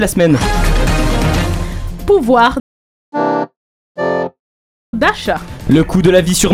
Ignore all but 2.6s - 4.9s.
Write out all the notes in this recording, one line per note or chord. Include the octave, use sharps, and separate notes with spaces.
C3 E3 A#3 D4
F2 C3 F3 D5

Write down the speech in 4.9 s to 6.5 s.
d'achat. Le coût de la vie sur